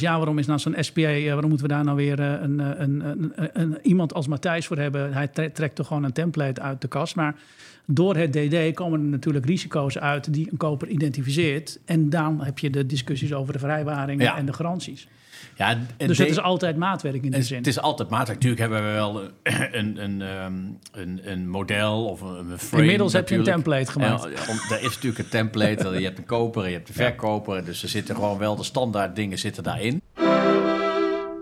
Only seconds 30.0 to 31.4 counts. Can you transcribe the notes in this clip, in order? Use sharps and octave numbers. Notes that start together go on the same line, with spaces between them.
E3 G3 C4 E4 G4
E4 G4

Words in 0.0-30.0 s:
ja, waarom is nou zo'n SPA... eh, waarom moeten we daar nou weer eh, een, eh, een, een, een, een- iemand als Matthijs voor hebben? Hij tre- trekt toch gewoon een template uit de kast. Maar door het DD komen er natuurlijk risico's uit... die een koper identificeert. En dan heb je de discussies over de vrijwaringen Ja. en de garanties. Ja, Dus het is altijd maatwerk in die zin. Het is altijd maatwerk. Natuurlijk hebben we wel een, een, een, ehm, een, een model of een, een frame. Inmiddels heb je een template gemaakt. Er is natuurlijk een template. je hebt een koper je hebt de verkoper. Dus er zitten gewoon wel de standaard dingen zitten daarin.